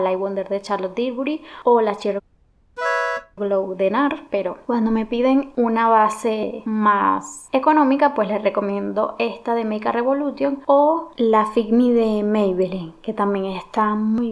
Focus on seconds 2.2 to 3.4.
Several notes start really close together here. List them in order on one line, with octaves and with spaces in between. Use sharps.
B4 E5 C#5